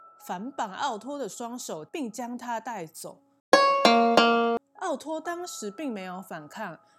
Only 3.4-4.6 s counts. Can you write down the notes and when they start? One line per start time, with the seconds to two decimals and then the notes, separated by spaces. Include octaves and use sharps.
3.53 C#5
3.85 A#3
4.17 A#3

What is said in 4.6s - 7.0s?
奥托当时并没有反抗。